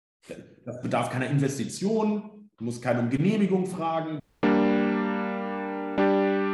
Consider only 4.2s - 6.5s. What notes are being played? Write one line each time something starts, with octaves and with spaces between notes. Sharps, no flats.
G3 A#3 D4
G3 D4 G4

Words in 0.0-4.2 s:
Das bedarf keiner Investition. Du musst keine Genehmigung fragen.